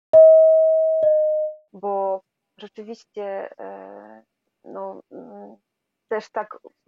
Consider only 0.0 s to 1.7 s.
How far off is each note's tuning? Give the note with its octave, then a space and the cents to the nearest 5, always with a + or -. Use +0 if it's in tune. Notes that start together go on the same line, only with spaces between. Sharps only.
D#5 +45
D#5 -20